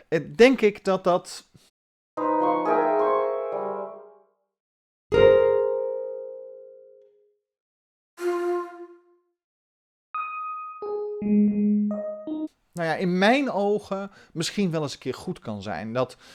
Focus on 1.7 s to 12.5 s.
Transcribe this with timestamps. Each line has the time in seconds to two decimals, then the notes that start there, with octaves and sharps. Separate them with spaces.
2.17 D#4 B4 C5
2.40 F3 C6 C#6
2.65 G#4 A#4 E5 G5
2.99 C5 C#6
3.52 G3
5.12 G#4 A#4 C5
8.19 F4
10.14 D#6
10.82 G#4
11.22 G#3
11.48 G#3
11.91 D#5
12.27 D#4